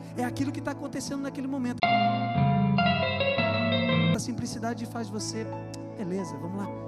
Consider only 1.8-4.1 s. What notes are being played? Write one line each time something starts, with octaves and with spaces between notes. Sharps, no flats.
A#2 G#3 C4 F5
F2 C#3 G3
F5
G2 G3 E5
C5
C#5
G#2 F3 A#3 E5
E5
C5
G#2 E3 A#3 C5